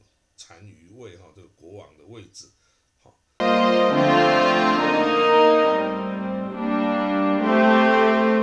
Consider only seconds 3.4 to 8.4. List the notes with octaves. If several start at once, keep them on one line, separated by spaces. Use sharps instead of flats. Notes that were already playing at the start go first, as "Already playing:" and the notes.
Already playing: G3 A#3 F4 C5 D#5
D3 F3 A3 C4 F4
A#3 D#4 A#4 D#5
A2 G3 C4
G3 A#3 D4
A3 C4 G4